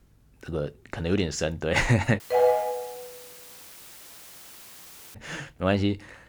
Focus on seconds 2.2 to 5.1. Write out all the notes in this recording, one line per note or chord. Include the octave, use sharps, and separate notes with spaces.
B4 D#5 F#5 G#5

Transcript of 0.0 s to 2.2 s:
这个可能有点深，对，